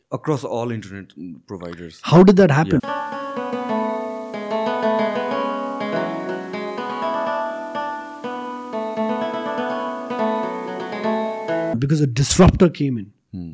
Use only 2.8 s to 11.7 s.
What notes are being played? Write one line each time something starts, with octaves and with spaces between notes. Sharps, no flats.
C#4 D4
C#4
B3
B3
A3
G#3
A3
B3
A3
G#3
B3
C#4
G#3
E3 F#3
F#3
G#3
B3
C#4
E4
D4
D4
D4
B3
A3
A3
B3
E4
E4
D4
B3
C#4
B3
A3
F#3
F#3
F#3
G#3
A3
E3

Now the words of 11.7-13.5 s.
Yeah. Because a disruptor came in. Hmm.